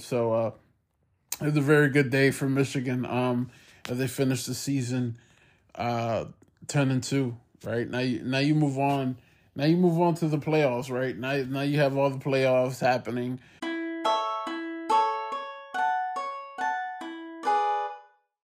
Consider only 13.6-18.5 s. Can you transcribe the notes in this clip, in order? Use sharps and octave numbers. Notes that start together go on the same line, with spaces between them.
E4
A4 C#5 E5
E4
A4 C#5 E5
C#5
F#5 A5
C#5
F#5 A5
E4
G#4 B4 D5